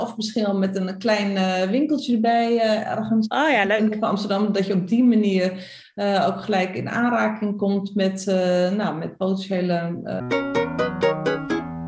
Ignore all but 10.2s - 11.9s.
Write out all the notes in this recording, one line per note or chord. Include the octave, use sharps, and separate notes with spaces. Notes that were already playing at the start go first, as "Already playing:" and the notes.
Already playing: B2
C#4 A#4 C#5
E2 A#4 C#5
F#3 B4 D#5
D#3 A#4 C#5
C#4 G#4 B4
E2 E4 G#4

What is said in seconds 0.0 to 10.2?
Of misschien wel met een klein uh, winkeltje erbij ergens oh, ja, leuk. in Amsterdam. Dat je op die manier ook gelijk in aanraking komt met, nou, met potentiële